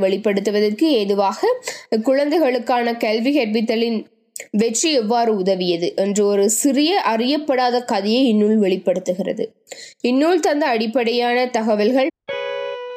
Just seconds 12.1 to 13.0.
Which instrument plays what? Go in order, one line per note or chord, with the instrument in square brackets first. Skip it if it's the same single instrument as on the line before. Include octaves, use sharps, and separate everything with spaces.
[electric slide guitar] G#4 C#5 [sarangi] B4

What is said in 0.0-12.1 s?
வெளிப்படுத்துவதற்கு ஏதுவாக குழந்தைகளுக்கான கல்வி கற்பித்தலின் வெற்றி எவ்வாறு உதவியது என்று ஒரு சிறிய அறியப்படாத கதையை இந்நூல் வெளிப்படுத்துகிறது. இந்நூல் தந்த அடிப்படையான தகவல்கள்